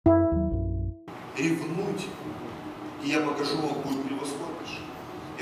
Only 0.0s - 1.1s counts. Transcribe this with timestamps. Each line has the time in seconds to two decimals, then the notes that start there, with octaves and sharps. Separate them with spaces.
0.06 F#2 E4
0.32 D#2 F#3
0.51 A#1 F#2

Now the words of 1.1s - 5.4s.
ревнуйте, и я покажу вам, будет превосходнейше. И